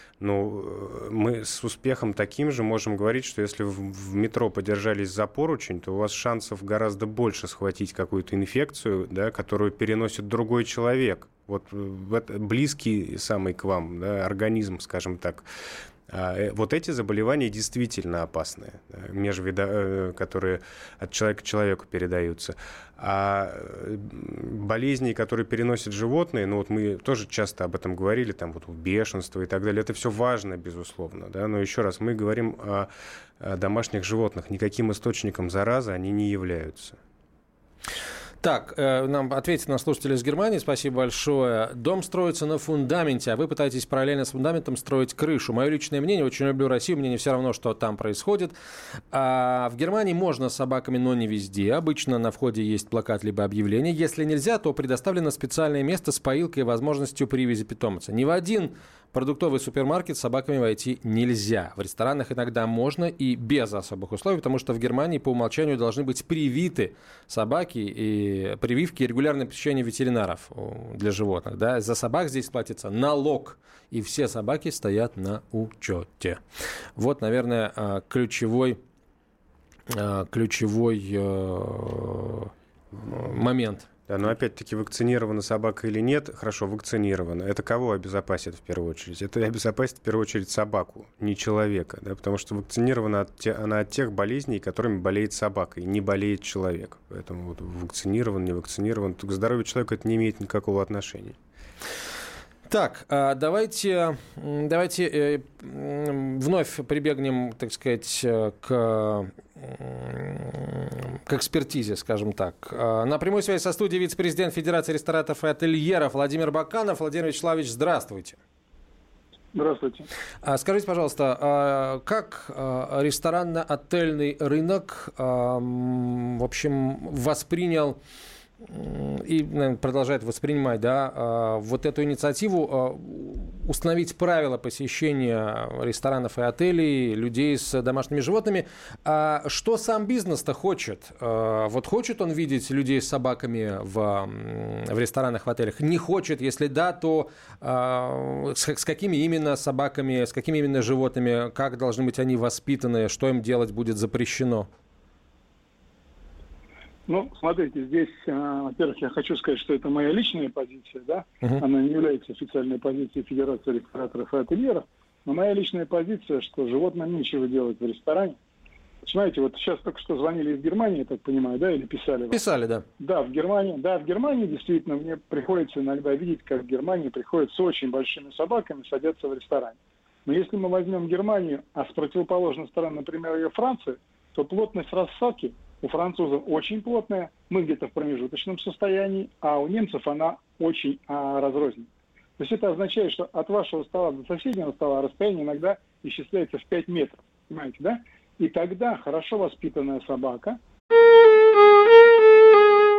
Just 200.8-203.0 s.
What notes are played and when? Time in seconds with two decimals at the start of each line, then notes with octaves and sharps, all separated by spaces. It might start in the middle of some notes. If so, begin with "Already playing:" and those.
200.92 A#4
201.25 A4
201.57 G#4
201.89 A#4
202.21 A4
202.54 G#4